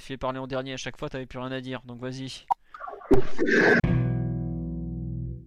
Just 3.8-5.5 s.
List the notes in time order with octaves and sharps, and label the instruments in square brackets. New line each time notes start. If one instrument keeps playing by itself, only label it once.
[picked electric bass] B1 B2 E3 F#3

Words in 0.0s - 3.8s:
fait parler en dernier à chaque fois, t'avais plus rien à dire, donc vas-y.